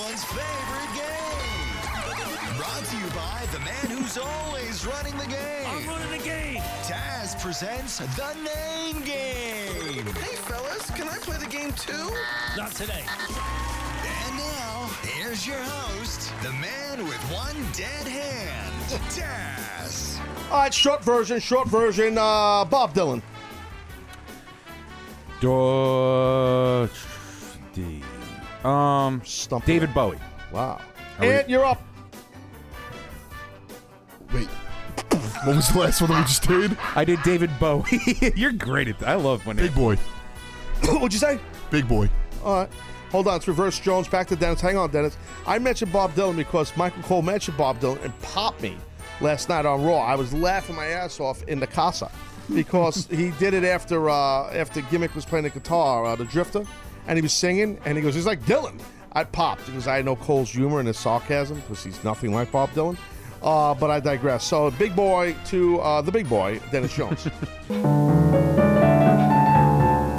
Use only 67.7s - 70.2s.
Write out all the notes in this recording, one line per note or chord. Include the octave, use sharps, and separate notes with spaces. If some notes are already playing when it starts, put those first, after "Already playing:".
Already playing: G#3 B4
D3
E2
E2 C#5
G#3 D5
D5
D3 E5
E5
G#3 F#5
C#3 A5
A5
D2 G#5
D2 A5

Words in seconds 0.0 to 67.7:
Presents the name game. Hey, fellas, can I play the game too? Not today. And now, here's your host, the man with one dead hand, Taz. All right, short version, short version. Uh, Bob Dylan. Dodge. D. Um, David Bowie. Wow. Are we- And you're up. Wait. What was the last one that we just did? I did David Bowie. You're great at that. I love when Big boy. What'd you say? Big boy. All right. Hold on. It's reverse Jones. Back to Dennis. Hang on, Dennis. I mentioned Bob Dylan because Michael Cole mentioned Bob Dylan and popped me last night on Raw. I was laughing my ass off in the casa because he did it after uh, after Gimmick was playing the guitar, uh, the Drifter, and he was singing, and he goes, he's like Dylan. I popped because I know Cole's humor and his sarcasm because he's nothing like Bob Dylan. Uh, but I digress. So, big boy to uh, the big boy, Dennis Jones.